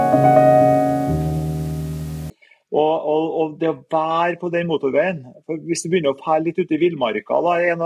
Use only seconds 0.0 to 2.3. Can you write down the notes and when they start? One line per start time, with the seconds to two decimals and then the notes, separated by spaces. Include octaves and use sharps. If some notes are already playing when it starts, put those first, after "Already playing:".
Already playing: C#3 A#3 C#5 D#5 F#5 G#5
0.12 C#3 D#5
0.24 F#5
0.36 D#5
0.60 C#3
1.07 D#2